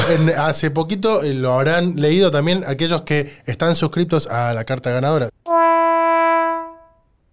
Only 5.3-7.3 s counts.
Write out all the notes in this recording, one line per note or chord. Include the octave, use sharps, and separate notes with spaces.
E4